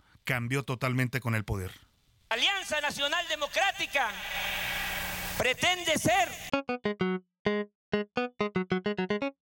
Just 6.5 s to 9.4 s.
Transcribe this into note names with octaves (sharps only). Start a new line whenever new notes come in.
C#4
B3
G#3
F#3
G#3
G#3
B3
G#3
F#3
F#3
G#3
F#3
G#3
C#4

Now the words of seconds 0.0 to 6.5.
cambió totalmente con el poder. Alianza Nacional Democrática pretende ser